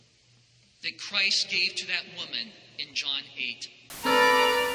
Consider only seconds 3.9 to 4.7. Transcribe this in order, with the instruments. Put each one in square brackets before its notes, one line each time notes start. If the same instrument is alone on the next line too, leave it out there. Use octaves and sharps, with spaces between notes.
[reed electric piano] C4 F6 [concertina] A4 B5 [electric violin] B4 D5 [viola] A#5